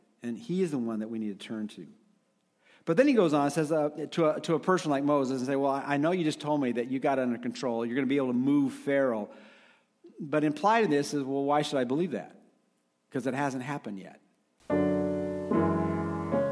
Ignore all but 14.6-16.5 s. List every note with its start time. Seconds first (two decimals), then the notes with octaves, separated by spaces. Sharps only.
14.70 F#2 D3 F#3 D4
15.50 F#2 E3 G#3
16.32 C#3 G#3 C#4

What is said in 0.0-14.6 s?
and He is the one that we need to turn to. But then he goes on and says uh, to, a, to a person like Moses and say, Well, I know you just told me that you got under control. You're going to be able to move Pharaoh. But implied in this is, Well, why should I believe that? Because it hasn't happened yet.